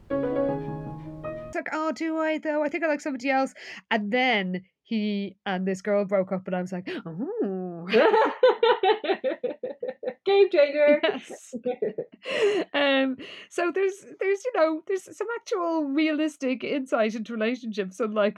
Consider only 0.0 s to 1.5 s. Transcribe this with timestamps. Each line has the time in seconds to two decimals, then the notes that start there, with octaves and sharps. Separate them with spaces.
0.10 C#3 C#4 C#5
0.23 B3 B4
0.30 D#4
0.36 C#4 C#5
0.48 D#3 G#4 G#5
0.68 D#3
0.86 D#3
1.05 D#4
1.24 A#2 D#5 D#6